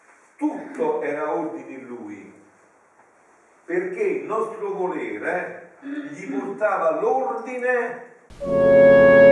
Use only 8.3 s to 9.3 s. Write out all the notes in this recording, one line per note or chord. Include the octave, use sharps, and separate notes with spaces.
F2 C#3 F#3 A3 C#5